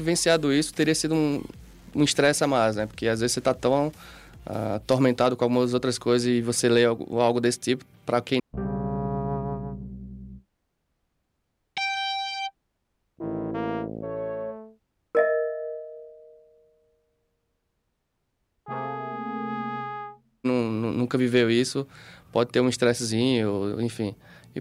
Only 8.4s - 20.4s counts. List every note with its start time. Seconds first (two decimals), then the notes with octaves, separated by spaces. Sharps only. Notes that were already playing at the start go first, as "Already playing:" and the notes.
8.54 B1 C#3 G3
11.78 G5
13.20 A1 D#3 E4
13.54 A#3
14.02 A3 C#5
15.15 A#4 D#5 E5
18.68 C3 A3 A#3 G#4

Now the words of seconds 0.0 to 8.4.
vivenciado isso, teria sido um um estresse a mais, né? Porque às vezes você tá tão ah, atormentado com algumas outras coisas e você lê algo, algo desse tipo, para quem